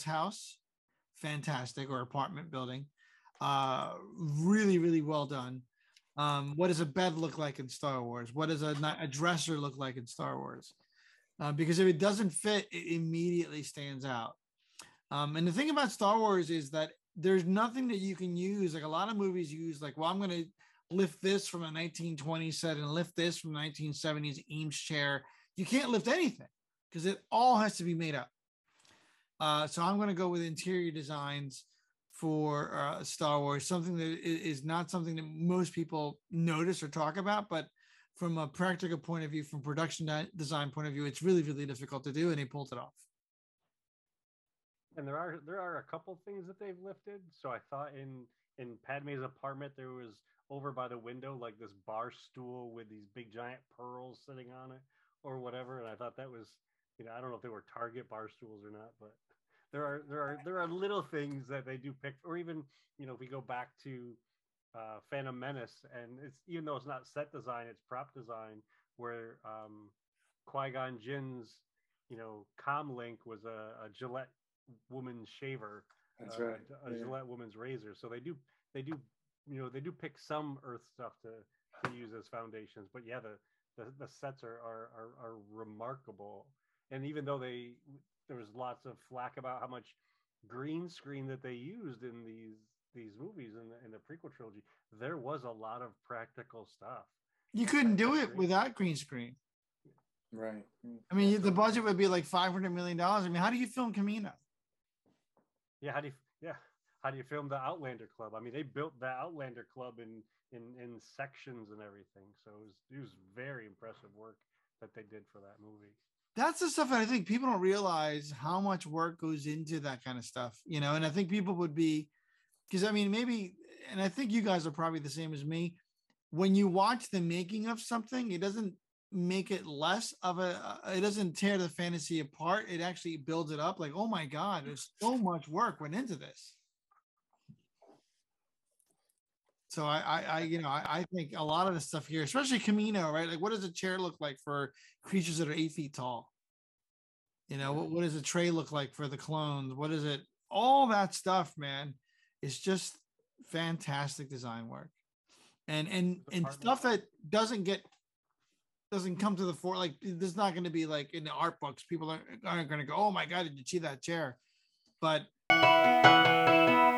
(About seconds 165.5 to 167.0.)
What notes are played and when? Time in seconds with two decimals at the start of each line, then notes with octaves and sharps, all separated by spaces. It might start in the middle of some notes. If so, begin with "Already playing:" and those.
Already playing: E3 F#5
165.63 E4
165.84 B3
166.04 E3 F#5
166.25 E3
166.47 E4
166.67 B3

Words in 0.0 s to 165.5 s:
house. Fantastic or apartment building. Uh really really well done. Um what does a bed look like in star wars? What does a, a dresser look like in star wars uh, because if it doesn't fit it immediately stands out. Um and the thing about star wars is that there's nothing that you can use. Like a lot of movies use like well i'm going to lift this from a 1920s set and lift this from 1970s eames chair. You can't lift anything because it all has to be made up. Uh, so I'm going to go with interior designs for uh, Star Wars, something that is not something that most people notice or talk about, but from a practical point of view, from production design point of view, it's really, really difficult to do, and he pulled it off. And there are there are a couple things that they've lifted. So I thought in in Padme's apartment there was over by the window like this bar stool with these big giant pearls sitting on it or whatever. And I thought that was you know I don't know if they were Target bar stools or not, but there are there are there are little things that they do pick. Or even you know if we go back to uh, Phantom Menace and it's even though it's not set design, it's prop design where um, Qui Gon Jinn's you know com link was a, a Gillette woman's shaver That's uh, right. a Yeah. Gillette woman's razor. So they do they do you know they do pick some Earth stuff to to use as foundations. But yeah, the the, the sets are, are are are remarkable. And even though they there was lots of flack about how much green screen that they used in these these movies in the in the prequel trilogy, there was a lot of practical stuff. You couldn't do it without green screen. Right. I mean, the budget would be like five hundred million dollars. I mean, how do you film Kamino? Yeah, how do you yeah how do you film the Outlander Club? I mean, they built the Outlander Club in in in sections and everything, so it was it was very impressive work that they did for that movie. that's the stuff that I think people don't realize how much work goes into that kind of stuff, you know. And I think people would be, because I mean, maybe, and I think you guys are probably the same as me. When you watch the making of something, it doesn't make it less of a, uh, it doesn't tear the fantasy apart. It actually builds it up. Like, oh my God, there's so much work went into this. So I, I, I you know, I, I think a lot of the stuff here, especially Kamino, right? Like, what does a chair look like for creatures that are eight feet tall? You know, what, what does a tray look like for the clones? What is it? All that stuff, man, is just fantastic design work. And and and stuff that doesn't get doesn't come to the fore. Like there's not going to be like in the art books, people aren't, aren't going to go, "Oh my god, did you see that chair?" But